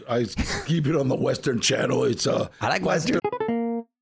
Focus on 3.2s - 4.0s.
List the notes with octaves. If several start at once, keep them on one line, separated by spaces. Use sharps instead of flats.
G#4
B4
A4
A#3